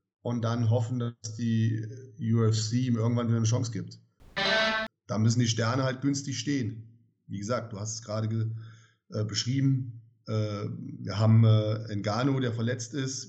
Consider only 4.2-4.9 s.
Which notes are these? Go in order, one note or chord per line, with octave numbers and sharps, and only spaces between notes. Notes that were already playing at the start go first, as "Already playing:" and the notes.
G3
A3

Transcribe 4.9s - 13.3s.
Da müssen die Sterne halt günstig stehen wie gesagt, du hast es gerade äh, beschrieben. Äh, wir haben äh, Engano, der verletzt ist.